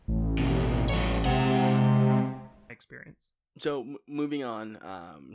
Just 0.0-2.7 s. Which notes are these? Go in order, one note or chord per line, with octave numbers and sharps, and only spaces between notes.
A1
D#2 B2
F3 C#5
C3 G#3 F#5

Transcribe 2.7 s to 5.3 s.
experience. So m- moving on, um,